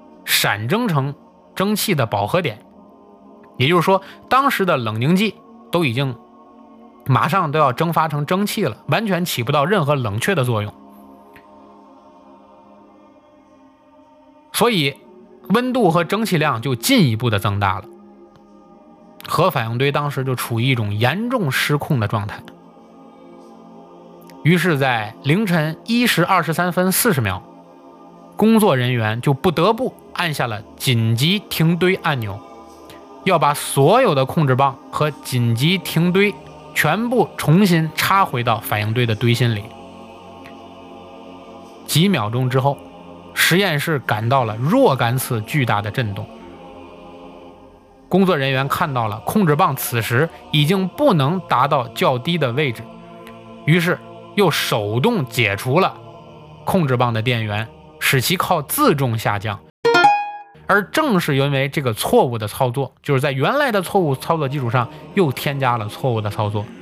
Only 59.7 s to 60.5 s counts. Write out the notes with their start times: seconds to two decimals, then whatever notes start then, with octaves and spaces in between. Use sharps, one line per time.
59.85 A#4
59.94 F4
60.04 G#5